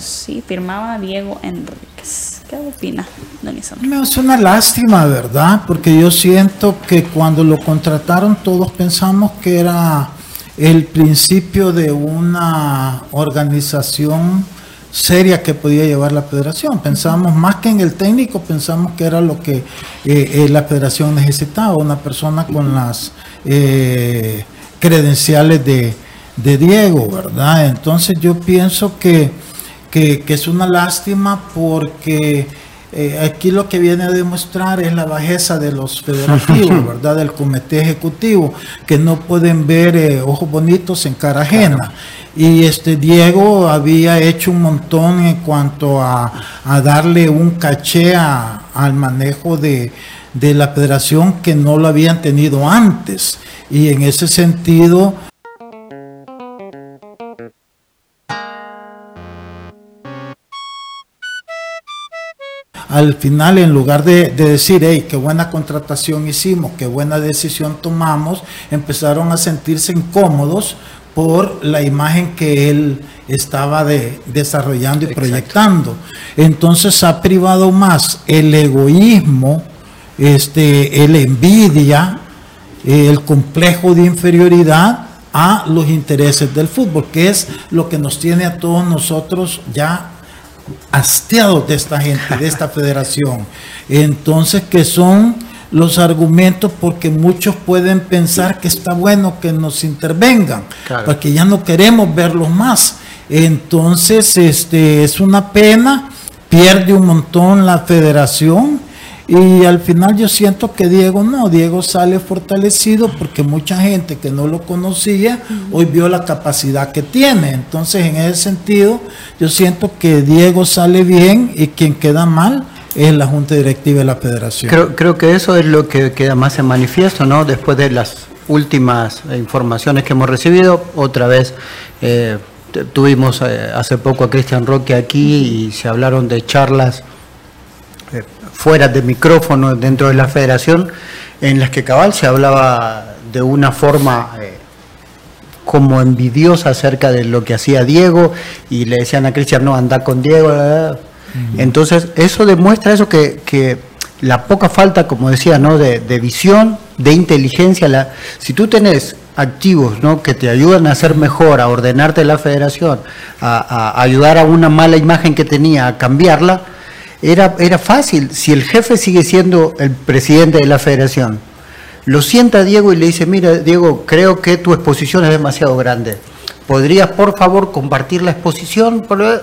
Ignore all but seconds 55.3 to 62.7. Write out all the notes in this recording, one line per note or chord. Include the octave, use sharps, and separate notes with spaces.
A#4
A#3
A3
C#3
C4
B3
G3
C#3
G#3
A#3
A#2
G#3 A#3 A#5
F2
C3 C#4
C#6
F#6
E5
D6
E5
C#5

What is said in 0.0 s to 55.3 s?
Sí, firmaba Diego Enríquez. ¿Qué opina, don Me hace una lástima, ¿verdad? Porque yo siento que cuando lo contrataron todos pensamos que era el principio de una organización seria que podía llevar la federación. Pensamos más que en el técnico, pensamos que era lo que eh, eh, la federación necesitaba, una persona con las eh, credenciales de, de Diego, ¿verdad? Entonces yo pienso que que, es una lástima porque eh, aquí lo que viene a demostrar es la bajeza de los federativos, ¿verdad? Del comité ejecutivo, que no pueden ver eh, ojos bonitos en cara ajena. Y este Diego había hecho un montón en cuanto a, darle un caché al manejo de, de la federación que no lo habían tenido antes. Y en ese sentido,